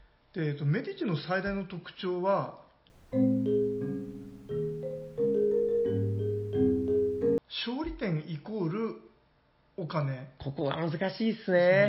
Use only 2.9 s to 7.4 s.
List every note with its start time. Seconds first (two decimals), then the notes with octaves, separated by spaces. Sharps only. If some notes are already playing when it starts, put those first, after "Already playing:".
3.12 A#2 G#3 C4 C5
3.46 G#4
3.81 C#3 G3 C#4
4.49 C3 D#3 A#3 G#4
4.83 C5
5.18 C#3 G#3 C#4 A#4
5.35 G#4
5.51 A#4
5.69 A#4
5.85 G#2 G3 A#3 C#4 G4
6.19 G#4
6.53 F2 C#3 G3 C4 G#4
6.88 G#4
7.21 C#3 G3 A#3 C#4 A#4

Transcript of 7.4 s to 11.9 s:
勝利点イコールお金。ここは難しいっすうね。